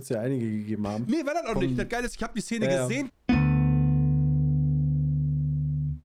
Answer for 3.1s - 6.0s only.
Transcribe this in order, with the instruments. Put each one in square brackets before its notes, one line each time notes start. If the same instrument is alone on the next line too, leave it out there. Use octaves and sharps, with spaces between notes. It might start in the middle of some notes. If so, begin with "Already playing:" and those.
[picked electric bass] D2 A3 B3